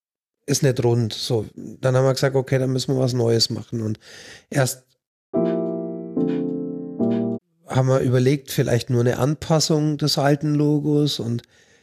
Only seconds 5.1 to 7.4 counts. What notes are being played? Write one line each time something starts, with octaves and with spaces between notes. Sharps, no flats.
F3 A#3 E4 G4
D3 F3 A3 C4
A#2 G3 A#3 E4